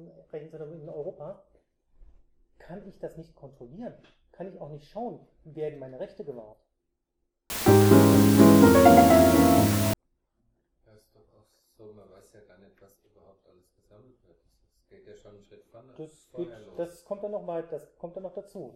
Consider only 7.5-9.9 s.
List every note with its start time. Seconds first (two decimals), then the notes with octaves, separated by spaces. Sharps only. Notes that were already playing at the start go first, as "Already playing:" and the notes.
7.66 G#2 G4
7.91 E3 G#3 C#4
8.14 G#2
8.38 E3 G#3 C#4
8.62 F2 A#4
8.75 C#5
8.85 E3 A#3 C#4 F5
8.97 F5
9.10 F2 E5
9.33 E3 A#3 C#4
9.58 G#2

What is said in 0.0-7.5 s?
ein Rechenzentrum in Europa, kann ich das nicht kontrollieren. Kann ich auch nicht schauen, werden meine Rechte gewahrt.